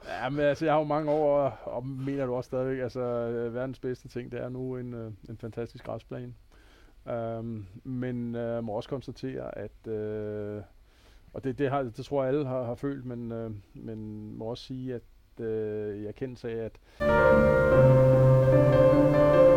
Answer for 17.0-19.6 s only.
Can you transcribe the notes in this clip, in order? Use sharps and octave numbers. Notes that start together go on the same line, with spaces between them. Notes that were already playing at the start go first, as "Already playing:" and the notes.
Already playing: D2 D5
A#4
C5
D2
A#4
C3 C5
C3
C5
D3 D5
C5
D3 C5
D5
F3 C5